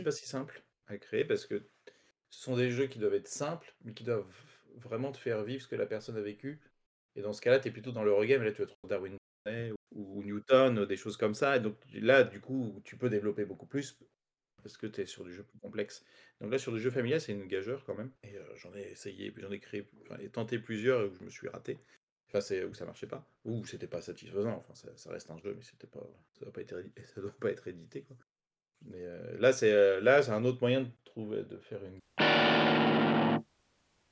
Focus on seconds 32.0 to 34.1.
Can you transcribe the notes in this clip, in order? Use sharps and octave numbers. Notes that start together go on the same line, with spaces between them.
A2 D#3 A#3 C#4 F#4 D5